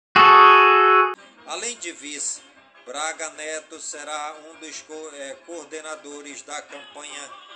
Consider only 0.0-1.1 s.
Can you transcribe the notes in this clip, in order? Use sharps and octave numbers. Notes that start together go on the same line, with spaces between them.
F#4 G#4 A4